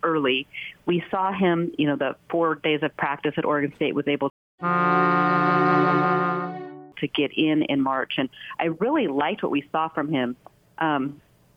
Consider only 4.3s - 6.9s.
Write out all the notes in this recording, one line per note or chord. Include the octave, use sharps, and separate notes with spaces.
D3 F3 F#4